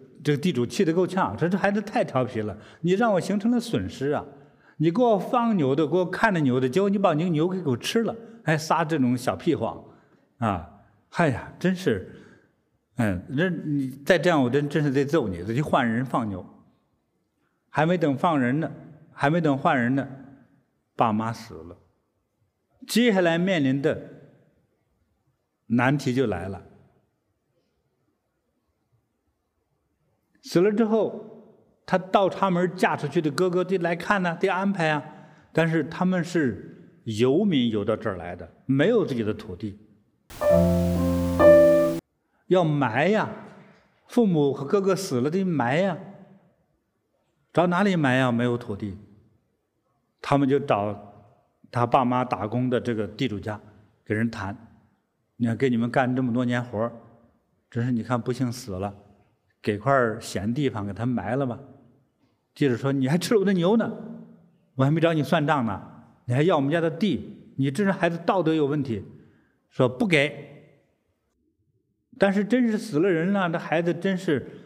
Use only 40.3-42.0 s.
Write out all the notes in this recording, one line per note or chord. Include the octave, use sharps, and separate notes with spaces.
D5
F2 E5
C4
E3 D5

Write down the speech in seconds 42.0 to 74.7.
要埋呀。父母和哥哥死了得埋呀，找哪里埋呀？没有土地，他们就找他爸妈打工的这个地主家，给人谈，你看给你们干这么多年活，真是你看不幸死了，给块闲地方给他埋了吧。地主说：“你还吃了我的牛呢，我还没找你算账呢，你还要我们家的地，你这是孩子道德有问题。”说不给。但是真是死了人了，这孩子真是